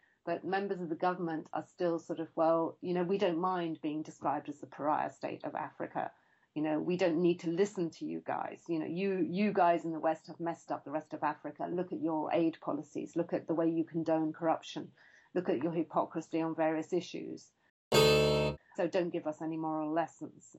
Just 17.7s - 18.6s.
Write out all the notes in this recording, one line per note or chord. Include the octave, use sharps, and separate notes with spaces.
D2 D#4 A4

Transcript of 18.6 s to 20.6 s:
So don't give us any moral lessons.